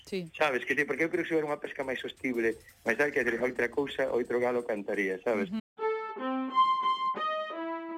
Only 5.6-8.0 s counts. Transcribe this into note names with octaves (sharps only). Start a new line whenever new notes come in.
A4
C4
C6
C6
D#5
E4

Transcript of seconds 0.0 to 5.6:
Sí. Sabes, que porque eu creo que se unha pesca máis sostible, máis tal que outra cousa, outro galo cantaría, sabes, uh -huh.